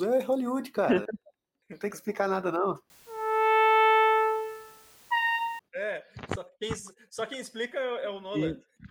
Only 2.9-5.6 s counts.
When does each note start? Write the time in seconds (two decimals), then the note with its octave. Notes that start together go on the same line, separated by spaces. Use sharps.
3.09 A4
5.12 A#5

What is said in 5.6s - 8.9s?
É, só quem, só quem explica é o Nolan.